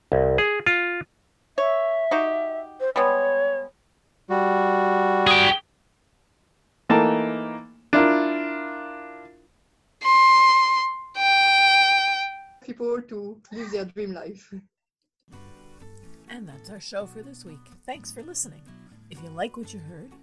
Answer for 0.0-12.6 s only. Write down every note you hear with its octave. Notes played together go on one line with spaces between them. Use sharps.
C2
G#4
F4
C#5 E5
D#4 F#4 G4
C5
G3 G#3 B3 C#5
G3 F#4
G#4 G5
E3 A3 A#3 D#4 G5 A5
D4 E4 F4 A#4
C6
G5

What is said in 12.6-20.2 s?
people to live their dream life. And that's our show for this week. Thanks for listening. If you like what you heard,